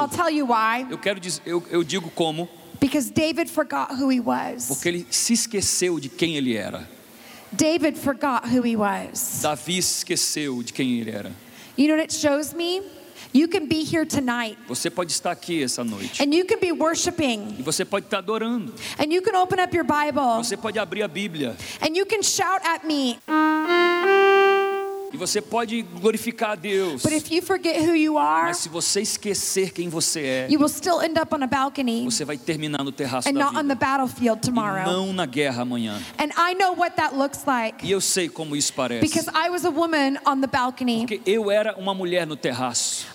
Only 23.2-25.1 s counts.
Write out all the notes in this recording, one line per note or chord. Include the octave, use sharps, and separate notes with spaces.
D#4
F4
G4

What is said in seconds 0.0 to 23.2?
I'll tell you why. Eu quero dizer, eu, eu digo como, Because David forgot who he was. porque ele se esqueceu de quem ele era. David forgot who he was. Davi esqueceu de quem ele era. You know what it shows me? You can be here tonight Você pode estar aqui essa noite. and you can be worshiping E você pode estar adorando. and you can open up your Bible Você pode abrir a Bíblia. and you can shout at me.